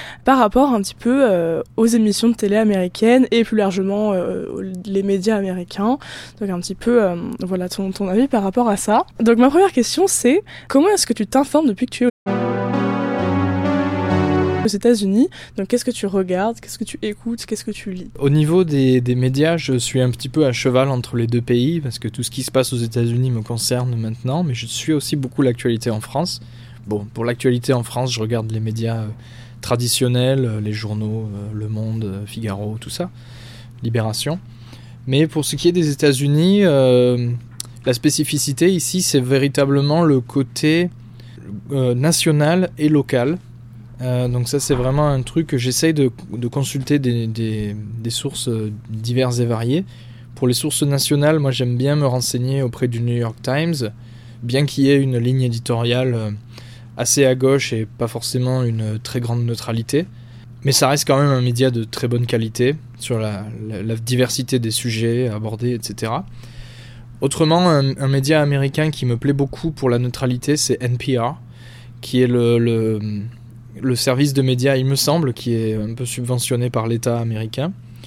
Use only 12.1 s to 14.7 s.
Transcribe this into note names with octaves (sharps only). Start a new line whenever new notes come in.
A#2 G3 B3
C#4
G2 F#3 C#4
D4
F#2 D3 F#3 F#4